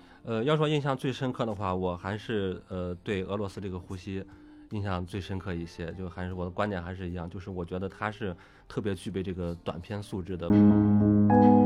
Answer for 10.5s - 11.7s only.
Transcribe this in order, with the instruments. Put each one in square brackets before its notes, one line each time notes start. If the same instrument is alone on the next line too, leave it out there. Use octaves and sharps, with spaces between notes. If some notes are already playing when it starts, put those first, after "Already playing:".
Already playing: [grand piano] G#2
G#2
G#2
B3 G#5